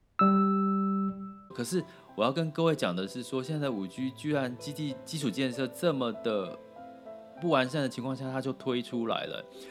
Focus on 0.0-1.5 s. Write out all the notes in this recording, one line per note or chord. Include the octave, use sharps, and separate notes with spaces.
G3 E6